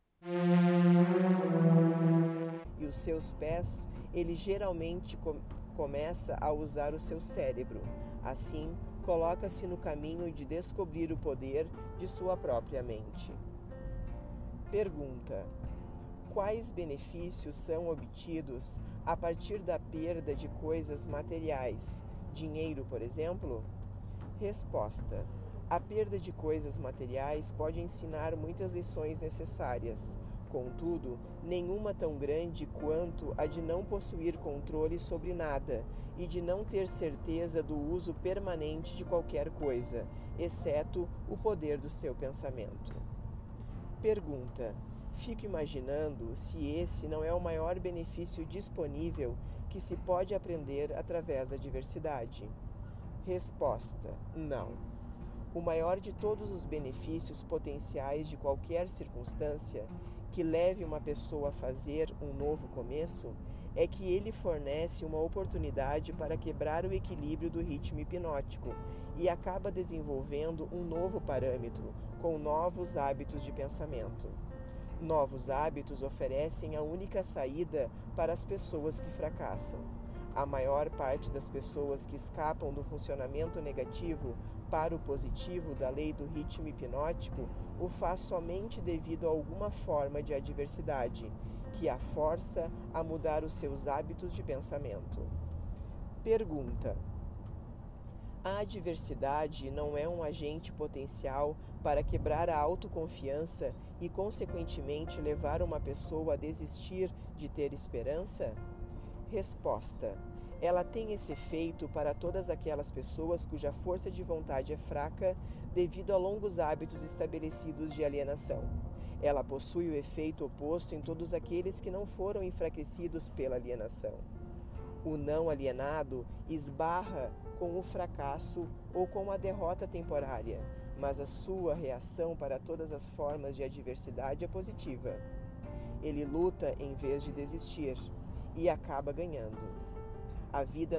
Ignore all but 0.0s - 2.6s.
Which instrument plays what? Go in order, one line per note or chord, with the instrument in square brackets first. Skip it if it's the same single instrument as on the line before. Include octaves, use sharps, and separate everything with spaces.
[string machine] F3
F#3
E3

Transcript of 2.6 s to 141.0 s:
e os seus pés, ele geralmente com começa a usar o seu cérebro. Assim, coloca-se no caminho de descobrir o poder de sua própria mente. Pergunta: Quais benefícios são obtidos a partir da perda de coisas materiais, dinheiro, por exemplo? Resposta: a perda de coisas materiais pode ensinar muitas lições necessárias, contudo, nenhuma tão grande quanto a de não possuir controle sobre nada e de não ter certeza do uso permanente de qualquer coisa, exceto o poder do seu pensamento. Pergunta: Fico imaginando se esse não é o maior benefício disponível que se pode aprender através da diversidade. Resposta: Não. O maior de todos os benefícios potenciais de qualquer circunstância que leve uma pessoa a fazer um novo começo é que ele fornece uma oportunidade para quebrar o equilíbrio do ritmo hipnótico e acaba desenvolvendo um novo parâmetro com novos hábitos de pensamento. Novos hábitos oferecem a única saída para as pessoas que fracassam. A maior parte das pessoas que escapam do funcionamento negativo para o positivo da lei do ritmo hipnótico o faz somente devido a alguma forma de adversidade que a força a mudar os seus hábitos de pensamento. Pergunta: A adversidade não é um agente potencial para quebrar a autoconfiança e, consequentemente, levar uma pessoa a desistir de ter esperança? Resposta: ela tem esse efeito para todas aquelas pessoas cuja força de vontade é fraca devido a longos hábitos estabelecidos de alienação. Ela possui o efeito oposto em todos aqueles que não foram enfraquecidos pela alienação. O não alienado esbarra com o fracasso ou com a derrota temporária, mas a sua reação para todas as formas de adversidade é positiva. Ele luta em vez de desistir e acaba ganhando. A vida